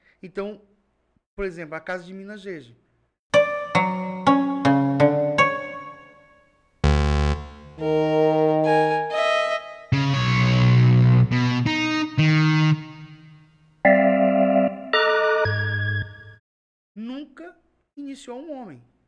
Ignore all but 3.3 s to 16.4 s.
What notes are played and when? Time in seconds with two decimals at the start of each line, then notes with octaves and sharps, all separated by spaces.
3.34 D5
3.75 F#3
4.27 C#4
4.65 C#3
5.00 D3
5.38 C#5
6.84 D2
7.80 D#3 A#4
8.64 A#4 G#5
9.11 D#5 E5
9.92 C#3
10.14 B1 C#5
11.32 B2
11.66 D#4
12.18 D#3
13.85 G3 C4 D5 E5 F5
14.93 A4 D#5 A#5 D6 F#6
15.45 G#2 G#6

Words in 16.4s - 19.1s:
nunca iniciou um homem,